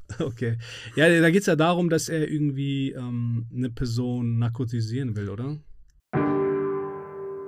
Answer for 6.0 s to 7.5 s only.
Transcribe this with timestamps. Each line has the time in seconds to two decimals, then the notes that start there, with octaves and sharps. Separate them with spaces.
6.13 D#2 D3 G3 D4